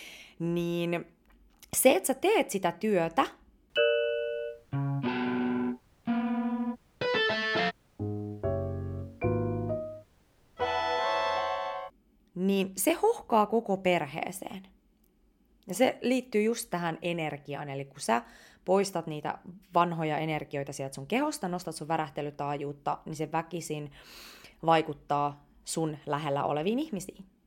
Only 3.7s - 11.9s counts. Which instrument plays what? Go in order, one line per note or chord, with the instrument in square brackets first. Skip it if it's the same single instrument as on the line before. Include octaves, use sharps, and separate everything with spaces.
[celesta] A#4 D5 F#6 E7 F#7
[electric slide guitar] C#3
B3 D4 F#4 G4 A4 A5
A#3 B3
[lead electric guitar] B4
A4
A4 E5
A4 F5
[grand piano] G#2
F#1 G4 C#5 E5
G#1 A#3 F4 F#4 B4 D7
D#5
[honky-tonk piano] E2 B4 F#5 [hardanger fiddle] E5 A5
[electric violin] C5 C#5
[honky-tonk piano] F#5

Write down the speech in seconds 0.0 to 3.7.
niin se, että sä teet sitä työtä,